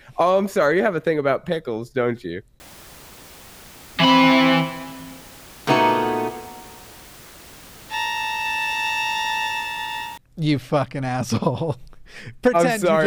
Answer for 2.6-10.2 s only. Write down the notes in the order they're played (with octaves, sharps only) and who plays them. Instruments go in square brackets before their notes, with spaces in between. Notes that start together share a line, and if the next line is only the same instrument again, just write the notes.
[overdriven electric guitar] E3 B5 [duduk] C4
[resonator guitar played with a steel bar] A#2 A3 B3 D#4 F#4 A4
[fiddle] A5 A#5